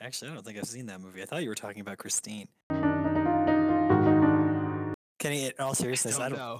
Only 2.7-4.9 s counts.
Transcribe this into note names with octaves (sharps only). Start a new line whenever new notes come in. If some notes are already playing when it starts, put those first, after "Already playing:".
Already playing: F#2 D#3 D#4
D4
D#4
D#4
F4
D#4
F4
G#2 D#3 F#4
D#4
D4